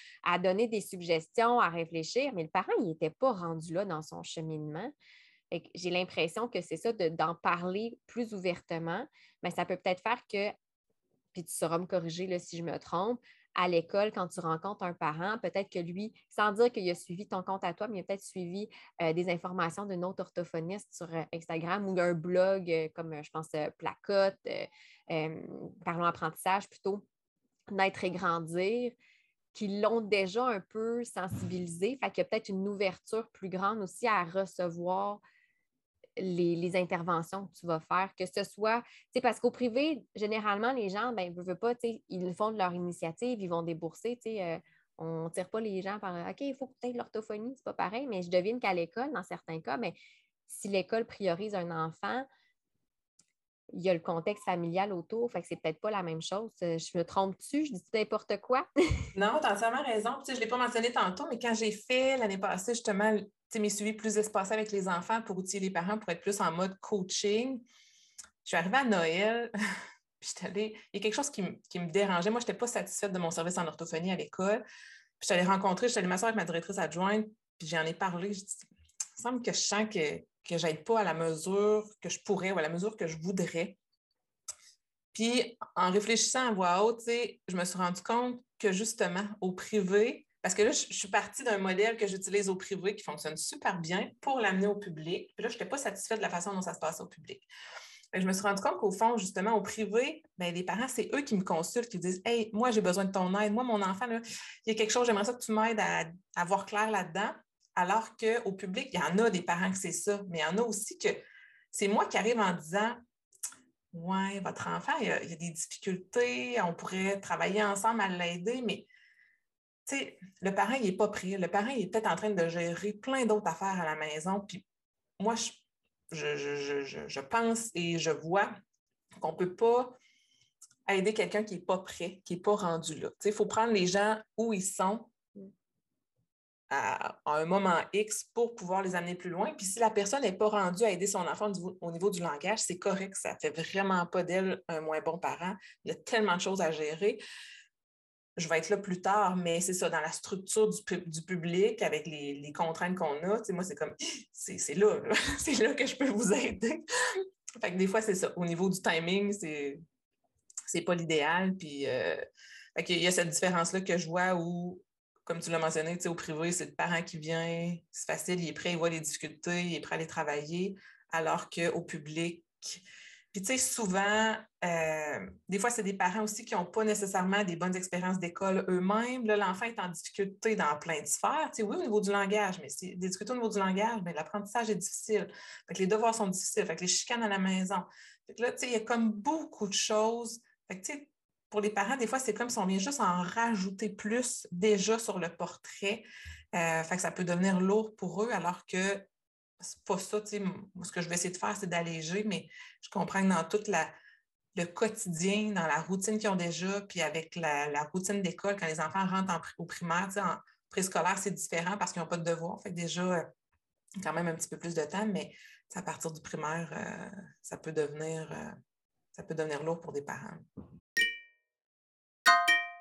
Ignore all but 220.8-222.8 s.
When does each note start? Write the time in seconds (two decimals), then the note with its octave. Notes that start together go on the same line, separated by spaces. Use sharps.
220.97 A#6 D7 F#7
222.26 F5 C6 D#6 F#6 G6 A#6
222.48 A#6 D7 G7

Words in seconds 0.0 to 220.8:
à donner des suggestions, à réfléchir, mais le parent, il n'était pas rendu là dans son cheminement. J'ai l'impression que c'est ça, d'en parler plus ouvertement, mais ça peut peut-être faire que, puis tu sauras me corriger si je me trompe, à l'école, quand tu rencontres un parent, peut-être que lui, sans dire qu'il a suivi ton compte à toi, mais il a peut-être suivi euh, des informations d'un autre orthophoniste sur euh, Instagram ou un blog euh, comme, je pense, Placote, Parlons apprentissage plutôt, Naître et grandir, qui l'ont déjà un peu sensibilisé. Fait qu'il y a peut-être une ouverture plus grande aussi à recevoir les, interventions que tu vas faire, que ce soit, parce qu'au privé, généralement, les gens, ben, veulent pas, ils font de leur initiative, ils vont débourser, euh, on ne tire pas les gens par OK, il faut peut-être l'orthophonie, c'est pas pareil, mais je devine qu'à l'école, dans certains cas, mais si l'école priorise un enfant, il y a le contexte familial autour, fait que c'est peut-être pas la même chose. Je me trompe-tu? Je dis n'importe quoi? non, tu as entièrement raison. je ne l'ai pas mentionné tantôt, mais quand j'ai fait l'année passée, justement, mes suivis plus espacés avec les enfants pour outiller les parents pour être plus en mode coaching. Je suis arrivée à Noël, puis allée, il y a quelque chose qui, me dérangeait. Moi, je n'étais pas satisfaite de mon service en orthophonie à l'école. Puis allée rencontrer, je suis allée m'asseoir avec ma directrice adjointe, puis j'en ai parlé. Je dis, il semble que je sens que, que je n'aide pas à la mesure que je pourrais ou à la mesure que je voudrais. Puis, en réfléchissant à voix haute, je me suis rendu compte que justement, au privé, Parce que là, je, suis partie d'un modèle que j'utilise au privé qui fonctionne super bien pour l'amener au public. Puis là, je n'étais pas satisfaite de la façon dont ça se passait au public. je me suis rendu compte qu'au fond, justement, au privé, ben, les parents, c'est eux qui me consultent, qui disent Hey, moi, j'ai besoin de ton aide. Moi, mon enfant, il y a quelque chose, j'aimerais ça que tu m'aides à, à voir clair là-dedans. Alors qu'au public, il y en a des parents que c'est ça, mais il y en a aussi que c'est moi qui arrive en disant Ouais, votre enfant, il y, a, des difficultés, on pourrait travailler ensemble à l'aider, mais sais, le parent, il n'est pas pris. Le parent, il est peut-être en train de gérer plein d'autres affaires à la maison. Puis moi, je, je, pense et je vois qu'on ne peut pas aider quelqu'un qui n'est pas prêt, qui n'est pas rendu là. Il faut prendre les gens où ils sont à, un moment X pour pouvoir les amener plus loin. Puis si la personne n'est pas rendue à aider son enfant au niveau, du langage, c'est correct. Ça ne fait vraiment pas d'elle un moins bon parent. Il y a tellement de choses à gérer. Je vais être là plus tard, mais c'est ça, dans la structure du, public, avec les, contraintes qu'on a, moi, c'est comme, c'est là, c'est là que je peux vous aider. fait que des fois, c'est ça. Au niveau du timing, c'est c'est pas l'idéal. Puis, euh, il y a cette différence-là que je vois où comme tu l'as mentionné, au privé, c'est le parent qui vient, c'est facile, il est prêt, il voit les difficultés, il est prêt à les travailler, alors qu'au public, puis tu sais, souvent, euh, des fois, c'est des parents aussi qui n'ont pas nécessairement des bonnes expériences d'école eux-mêmes. Là, l'enfant est en difficulté dans plein de sphères. Tu sais, oui, au niveau du langage, mais c'est des difficultés au niveau du langage, mais l'apprentissage est difficile. Fait que les devoirs sont difficiles. Fait que les chicanes à la maison. Fait que là, tu sais, il y a comme beaucoup de choses. Fait que tu sais, pour les parents, des fois, c'est comme si on vient juste en rajouter plus déjà sur le portrait. Euh, fait que ça peut devenir lourd pour eux, alors que c'est pas ça. Ce que je vais essayer de faire, c'est d'alléger, mais je comprends que dans tout le quotidien, dans la routine qu'ils ont déjà, puis avec la, routine d'école, quand les enfants rentrent au primaire, en préscolaire, c'est différent parce qu'ils n'ont pas de devoir. Fait déjà, euh, quand même un petit peu plus de temps, mais à partir du primaire, euh, ça peut devenir ça peut devenir lourd pour des parents.